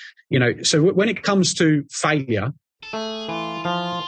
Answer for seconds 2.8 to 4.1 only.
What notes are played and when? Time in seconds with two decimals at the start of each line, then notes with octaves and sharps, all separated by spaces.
2.83 A4
2.93 A3 G#4
3.29 E3 F4
3.64 F3 F4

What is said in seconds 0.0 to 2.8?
You know, so when it comes to failure,